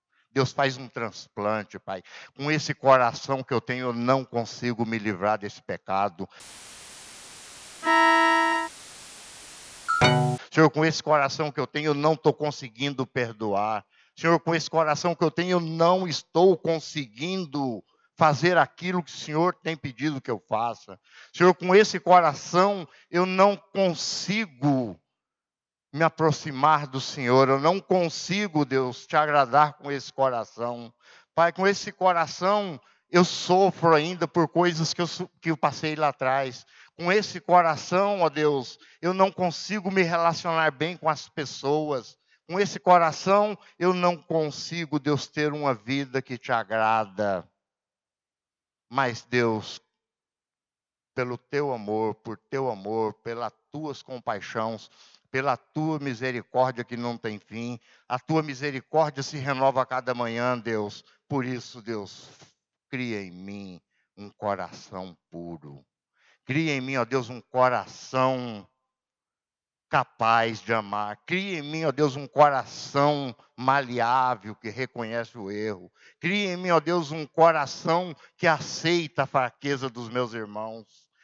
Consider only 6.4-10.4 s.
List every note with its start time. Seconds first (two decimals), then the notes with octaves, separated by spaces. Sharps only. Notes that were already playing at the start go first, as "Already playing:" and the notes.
7.84 E4 A#5
9.89 E6 F6
10.01 B2 D3 F#5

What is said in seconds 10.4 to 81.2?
Senhor, com esse coração que eu tenho, eu não estou conseguindo perdoar. Senhor, com esse coração que eu tenho, eu não estou conseguindo fazer aquilo que o Senhor tem pedido que eu faça. Senhor, com esse coração eu não consigo me aproximar do Senhor, eu não consigo, Deus, te agradar com esse coração. Pai, com esse coração eu sofro ainda por coisas que eu, que eu passei lá atrás. Com esse coração, ó Deus, eu não consigo me relacionar bem com as pessoas. Com esse coração, eu não consigo, Deus, ter uma vida que te agrada. Mas Deus, pelo teu amor, por teu amor, pelas tuas compaixões, pela tua misericórdia que não tem fim. A tua misericórdia se renova a cada manhã, Deus. Por isso, Deus, cria em mim um coração puro. Cria em mim, ó Deus, um coração capaz de amar. Cria em mim, ó Deus, um coração maleável que reconhece o erro. Cria em mim, ó Deus, um coração que aceita a fraqueza dos meus irmãos.